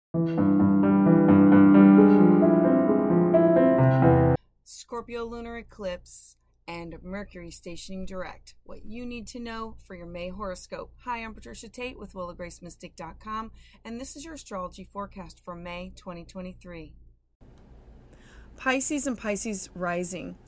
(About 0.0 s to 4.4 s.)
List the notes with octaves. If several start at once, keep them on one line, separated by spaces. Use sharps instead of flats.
E3
G2
G2
G3
E3
G2
G2
G3
G#3
F3
E4
C4
G#3
F3
E4
C4
C3
E2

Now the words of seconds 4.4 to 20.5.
Scorpio lunar eclipse, and Mercury stationing direct. What you need to know for your May horoscope. Hi, I'm Patricia Tate with WillowGraceMystik.com, and this is your astrology forecast for May 2023. Pisces and Pisces rising.